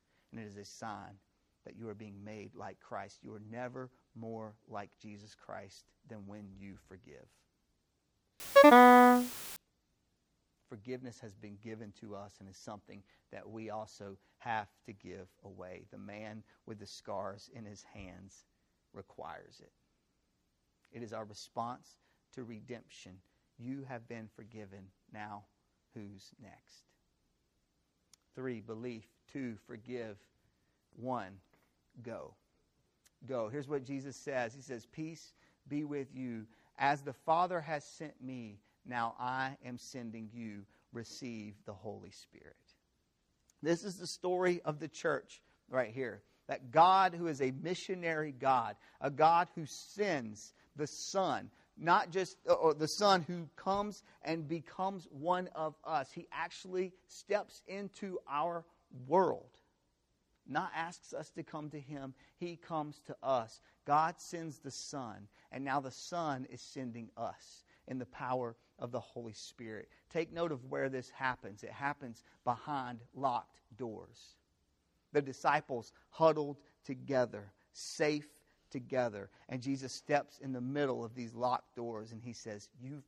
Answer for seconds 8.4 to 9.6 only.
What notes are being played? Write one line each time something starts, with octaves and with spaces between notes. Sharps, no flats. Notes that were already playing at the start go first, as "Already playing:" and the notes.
C#5
D4
B3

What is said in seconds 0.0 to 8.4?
And it is a sign that you are being made like Christ. You are never more like Jesus Christ than when you forgive.